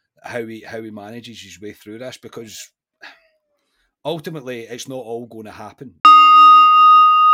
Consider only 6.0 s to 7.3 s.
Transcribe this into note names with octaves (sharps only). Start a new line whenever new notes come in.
D#6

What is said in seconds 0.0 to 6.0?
how he how he manages his way through this because ultimately it's not all going to happen.